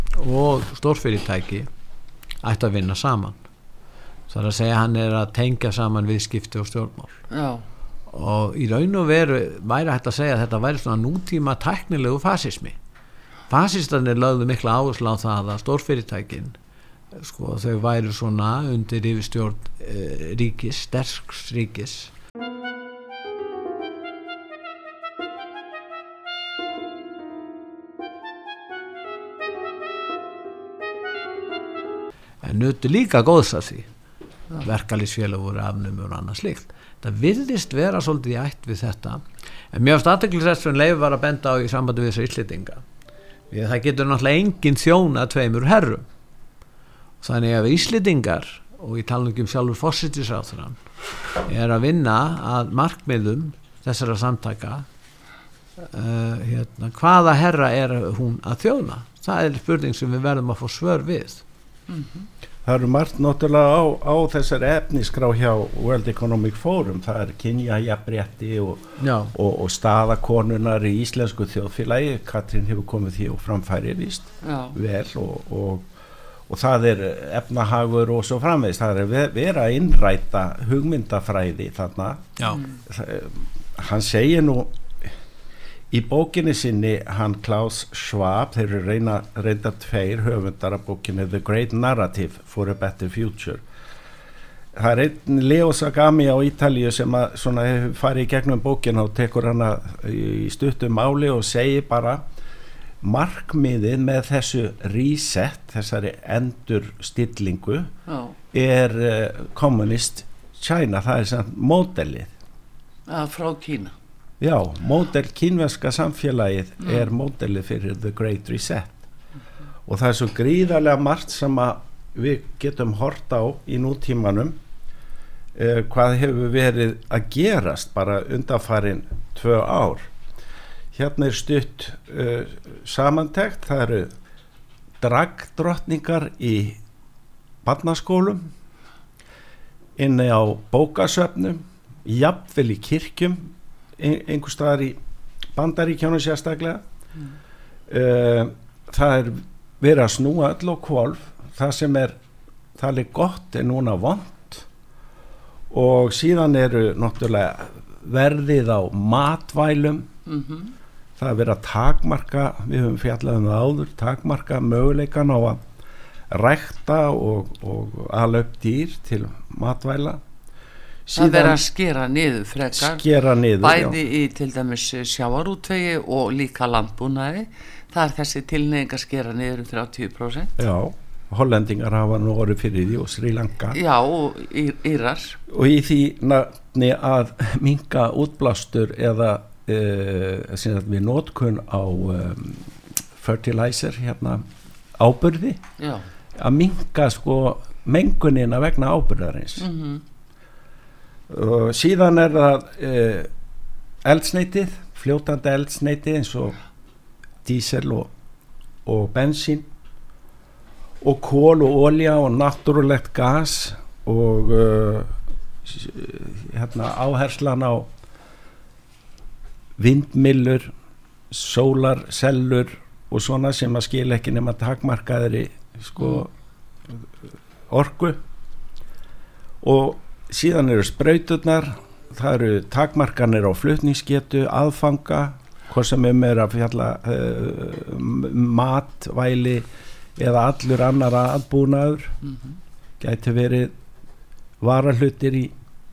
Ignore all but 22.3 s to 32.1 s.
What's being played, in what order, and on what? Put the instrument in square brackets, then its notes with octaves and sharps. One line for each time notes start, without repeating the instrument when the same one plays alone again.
[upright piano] A#3
[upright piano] B3 [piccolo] F5
[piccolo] F#5
G5
[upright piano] G#4
G4
F#4
F4
[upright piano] E4 [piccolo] G5
[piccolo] F5
F5
D#5
F5
E5
D#5
E5
[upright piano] F4 [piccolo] F5
[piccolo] G5
G#5
D#5
E5
F5
[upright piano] F4
E4
F4
D#4
E4
[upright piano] F4 [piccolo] G5
[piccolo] A5
G#5
[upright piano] F#4 [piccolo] F#5
[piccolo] F5
[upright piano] G#4 [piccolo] E5
[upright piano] G#4 [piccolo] D#5
[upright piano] G4
F#4
[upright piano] G4 [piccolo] E5
[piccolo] D#5
E5
[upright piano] F4
G4
[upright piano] G#4 [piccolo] D#5
[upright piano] G#4
[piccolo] F#5
[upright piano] G4 [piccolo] F5
[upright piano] F#4
G4
[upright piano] E4 [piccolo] F5
[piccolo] E5
[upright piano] G4
G#4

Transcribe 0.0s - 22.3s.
og stórfyrirtæki ættu að vinna saman. Það er að segja hann er að tengja saman viðskipti og stjórnmál. Já, og í raun og veru væri hægt að segja að þetta væri svona nútíma tæknilegu fasismi. Fasistarnir lögðu mikla áherslu á það að stórfyrirtækin sko þau væri svona undir yfirstjórn e, ríkis, sterks ríkis